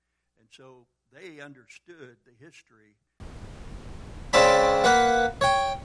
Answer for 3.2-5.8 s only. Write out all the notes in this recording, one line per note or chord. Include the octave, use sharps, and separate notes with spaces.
C#2 C#3 C4 D5 A5 B5
A#3 B4 F#5
C#5 G5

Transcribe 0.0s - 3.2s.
And so they understood the history